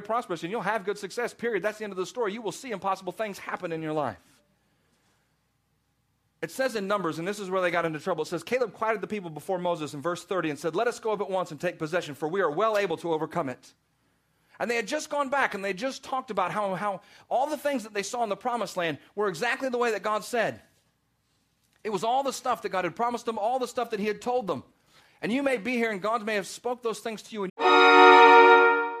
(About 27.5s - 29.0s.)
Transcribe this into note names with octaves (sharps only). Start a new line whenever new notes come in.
D4 F#4 A#4 D#6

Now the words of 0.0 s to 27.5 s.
prosperous and you'll have good success, period. That's the end of the story. You will see impossible things happen in your life. It says in Numbers, and this is where they got into trouble. It says, Caleb quieted the people before Moses in verse 30 and said, Let us go up at once and take possession, for we are well able to overcome it. And they had just gone back and they just talked about how, how all the things that they saw in the promised land were exactly the way that God said. It was all the stuff that God had promised them, all the stuff that He had told them. And you may be here and God may have spoke those things to you in